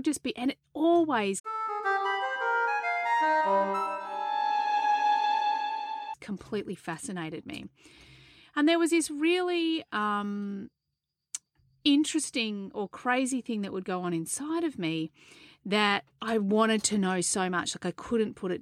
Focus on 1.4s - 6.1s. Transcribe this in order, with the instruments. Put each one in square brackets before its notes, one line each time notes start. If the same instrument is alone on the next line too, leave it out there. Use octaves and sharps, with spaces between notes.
[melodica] A4
G#4
G4
B5
C5
A#4
G#5
F5
A#5
D#4
G3
E6
[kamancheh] G#5 A5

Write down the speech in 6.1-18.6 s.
completely fascinated me. And there was this really um, interesting or crazy thing that would go on inside of me that I wanted to know so much. Like I couldn't put it